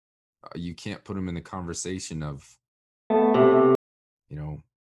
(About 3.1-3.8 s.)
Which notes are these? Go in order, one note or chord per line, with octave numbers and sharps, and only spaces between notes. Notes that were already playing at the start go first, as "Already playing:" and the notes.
Already playing: A3 B3
C3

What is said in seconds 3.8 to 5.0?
you know,